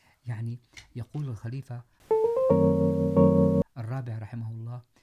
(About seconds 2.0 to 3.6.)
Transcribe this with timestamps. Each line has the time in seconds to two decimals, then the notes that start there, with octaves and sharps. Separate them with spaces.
2.11 A4
2.24 A#4
2.37 C5
2.50 F#2 D#3 F#3 A3 C4 A#4 C#5
3.16 F#2 D#3 F#3 A3 C4 A#4 C#5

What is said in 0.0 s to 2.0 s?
يعني يقول الخليفة